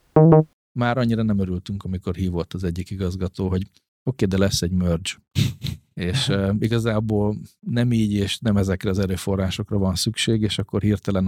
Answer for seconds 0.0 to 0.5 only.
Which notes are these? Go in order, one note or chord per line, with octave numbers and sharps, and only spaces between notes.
D#3
E3
D#3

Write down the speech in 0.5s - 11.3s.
már annyira nem örültünk, amikor hívott az egyik igazgató, hogy oké, okay, de lesz egy merge. és uh, igazából nem így, és nem ezekre az erőforrásokra van szükség, és akkor hirtelen